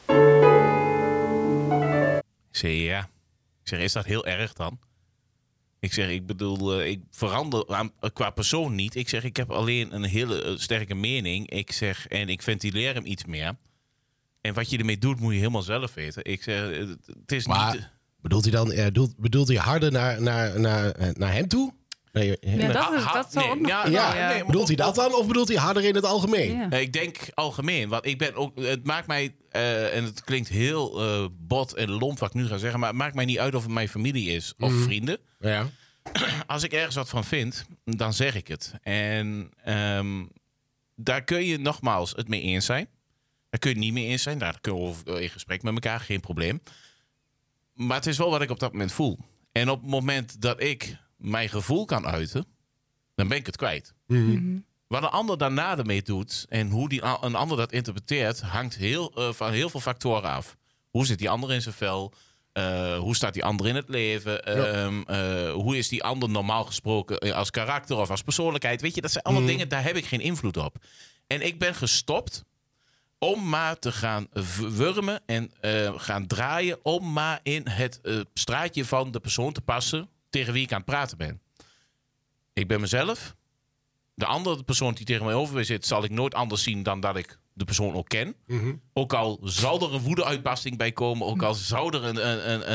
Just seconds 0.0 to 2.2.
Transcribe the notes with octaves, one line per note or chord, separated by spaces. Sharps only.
D3 A4 C#5
D4
G#4 B4
A3
A3
D4
A3
D3
D3 F#5
E5
D4 D5
C#5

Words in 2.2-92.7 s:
Ik zeg, ja. Ik zeg, is dat heel erg dan? Ik zeg, ik bedoel, eh, ik verander aan, qua persoon niet. Ik zeg, ik heb alleen een hele eh, sterke mening. Ik zeg, en ik ventileer hem iets meer. En wat je ermee doet, moet je helemaal zelf weten. Ik zeg, het het is Maar niet... bedoelt hij dan, eh, bedoelt, bedoelt hij harder naar, naar, naar, eh, naar hem toe? Nee, Ja, dat, Ha- is, dat zou nee, ook nog ja, kunnen, nou, ja. nee, maar- bedoelt hij dat dan of bedoelt hij harder in het algemeen? Ja. Nee, Ik denk algemeen, want ik ben ook, het maakt mij, eh, en het klinkt heel eh, bot en lomp wat ik nu ga zeggen, maar het maakt mij niet uit of het mijn familie is of vrienden. Ja. Als ik ergens wat van vind, dan zeg ik het. En ehm, daar kun je nogmaals het mee eens zijn. Daar kun je het niet mee eens zijn. Daar kunnen we over in gesprek met elkaar, geen probleem. Maar het is wel wat ik op dat moment voel. En op het moment dat ik mijn gevoel kan uiten, dan ben ik het kwijt. Wat een ander daarna ermee doet en hoe die, een ander dat interpreteert, hangt heel, eh, van heel veel factoren af. Hoe zit die ander in zijn vel? Eh, hoe staat die ander in het leven? Ehm, eh, hoe is die ander normaal gesproken als karakter of als persoonlijkheid? Weet je, dat zijn allemaal dingen, daar heb ik geen invloed op. En ik ben gestopt om maar te gaan wurmen en eh, gaan draaien om maar in het straatje van de persoon te passen tegen wie ik aan het praten ben. Ik ben mezelf. De andere persoon die tegen mij over zit, zal ik nooit anders zien dan dat ik de persoon ook ken. Ook al zou er een woedeuitbarsting bij komen, ook al zou er een, een, een,